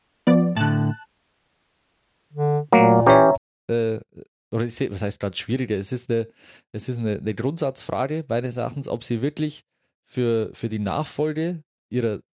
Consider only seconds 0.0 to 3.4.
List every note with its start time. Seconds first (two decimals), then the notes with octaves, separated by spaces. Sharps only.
0.27 F3 B3 D5
0.56 A2 D3 A5 F#6
2.33 D3
2.73 A#2 F#3 A3 A#3
3.07 E3 C#4 G4 C#5 E5 A#5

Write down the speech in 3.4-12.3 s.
äh, oder ich was heißt ganz schwierige es ist eine es ist eine, eine Grundsatzfrage meines Erachtens ob sie wirklich für für die Nachfolge ihrer